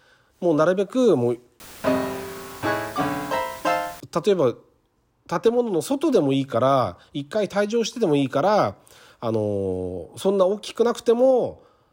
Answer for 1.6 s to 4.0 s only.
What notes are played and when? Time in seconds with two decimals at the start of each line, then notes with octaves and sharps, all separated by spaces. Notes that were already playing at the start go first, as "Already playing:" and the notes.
1.84 G#1 F2 C3 G3 D#5
2.63 A2 D#4 E4 G#4 C#6 F#6
2.96 B1 D3 C#4 F#5 D6
3.31 C5 E5 A#5 B5
3.65 D#4 C5 F5 A5 E6